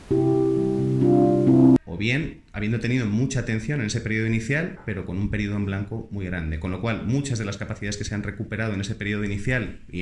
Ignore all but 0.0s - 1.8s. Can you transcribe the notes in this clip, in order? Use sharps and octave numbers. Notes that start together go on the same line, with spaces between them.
C3 E4 G4
C3
G3
C3
G3 D4 F4
C3
C3 C4 E4